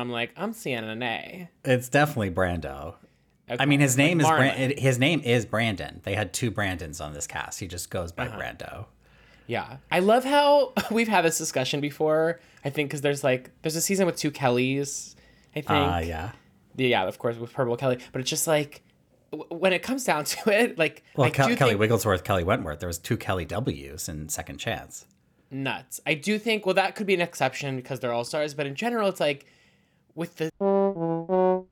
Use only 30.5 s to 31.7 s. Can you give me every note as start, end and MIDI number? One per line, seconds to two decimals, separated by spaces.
30.61 30.87 55
30.95 31.18 52
31.29 31.54 54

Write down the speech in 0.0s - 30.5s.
I'm like, I'm seeing an A. It's definitely Brando. I mean, his name Like is. Bran- his name is Brandon. They had two Brandons on this cast. He just goes Uh-huh. by Brando. Yeah, I love how we've had this discussion before. I think because there's like there's a season with two Kellys. I think. Ah, yeah. Yeah, of course with Purple Kelly, but it's just like w- when it comes down to it, like Well, I Kel- do Kelly think Wiglesworth, Kelly Wentworth. There was two Kelly W's in Second Chance. nuts. I do think well that could be an exception because they're all stars, but in general, it's like with the